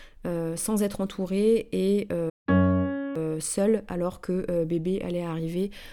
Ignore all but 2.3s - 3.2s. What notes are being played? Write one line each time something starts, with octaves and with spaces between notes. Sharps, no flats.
F#2 C#4